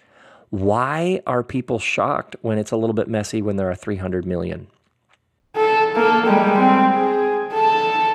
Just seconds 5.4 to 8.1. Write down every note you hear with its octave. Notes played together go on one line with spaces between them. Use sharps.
A4
A#3 A4
G3 G#3
C4
G#4
A4 A5